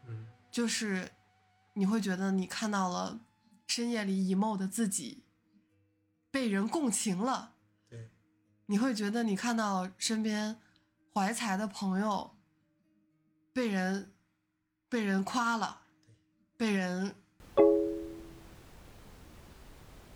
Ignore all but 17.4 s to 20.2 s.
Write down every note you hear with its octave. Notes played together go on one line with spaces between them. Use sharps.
E4 G#4 C#5